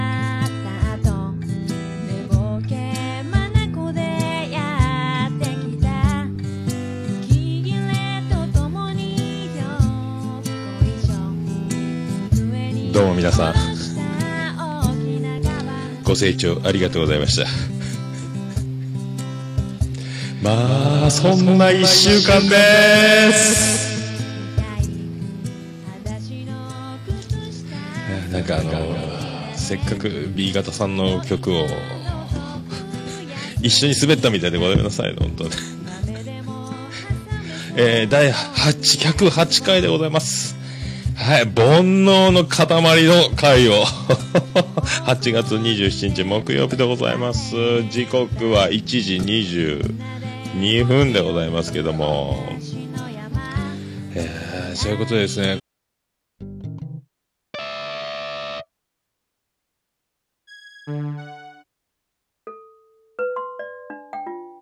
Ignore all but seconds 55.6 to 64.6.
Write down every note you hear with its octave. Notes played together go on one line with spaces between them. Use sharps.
G1 G3
A2 D#3 C#4
C3 D#3 E3
D5 E5
G#6
D3
F#5
A4
B4
C6
D5
D4
G5
F4